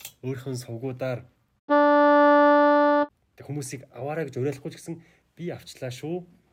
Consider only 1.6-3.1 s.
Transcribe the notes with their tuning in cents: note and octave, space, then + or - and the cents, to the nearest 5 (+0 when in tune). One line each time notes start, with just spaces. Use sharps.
D4 -10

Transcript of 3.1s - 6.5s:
хүмүүсийг аваарай гэж уриалахгүй ч гэсэн би авчлаа шүү.